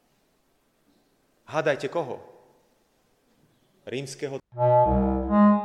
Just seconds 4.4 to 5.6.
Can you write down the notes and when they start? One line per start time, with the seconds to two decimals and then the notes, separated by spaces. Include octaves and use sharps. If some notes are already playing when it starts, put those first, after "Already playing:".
4.55 B2
4.85 C2
5.26 G#3